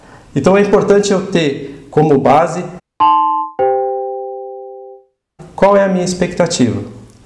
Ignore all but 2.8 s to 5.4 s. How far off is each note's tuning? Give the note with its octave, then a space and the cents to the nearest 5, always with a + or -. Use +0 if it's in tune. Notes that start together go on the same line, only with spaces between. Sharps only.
D#4 +0 A5 -10 C6 +0
G4 +0 C5 -25 G5 +15